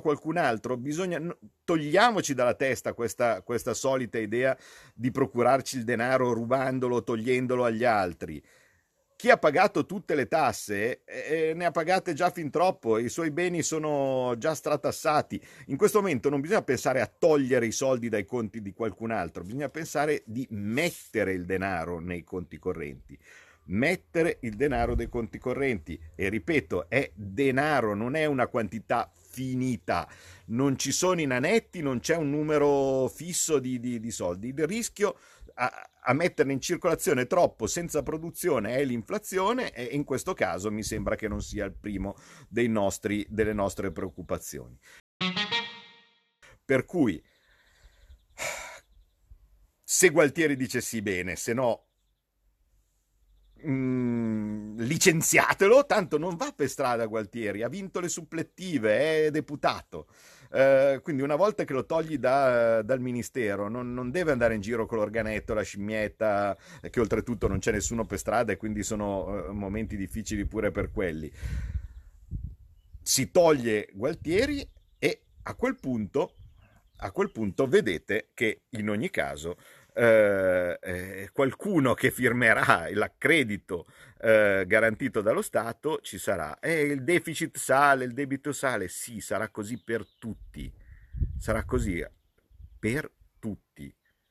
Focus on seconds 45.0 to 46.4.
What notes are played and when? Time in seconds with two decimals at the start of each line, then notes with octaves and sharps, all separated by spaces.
45.21 F#3
45.37 G#3
45.52 A#3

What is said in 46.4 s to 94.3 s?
Per cui se Gualtieri dice sì bene, se no Mm, licenziatelo, tanto non va per strada Gualtieri, ha vinto le supplettive, è deputato. Eh, quindi una volta che lo togli da, dal ministero non, non, deve andare in giro con l'organetto, la scimmietta, che oltretutto non c'è nessuno per strada e quindi sono uh, momenti difficili pure per quelli. Si toglie Gualtieri e a quel punto, a quel punto vedete che in ogni caso eh, eh, qualcuno che firmerà l'accredito eh, garantito dallo Stato ci sarà. E il deficit sale, il debito sale, sì, sarà così per tutti, sarà così per tutti.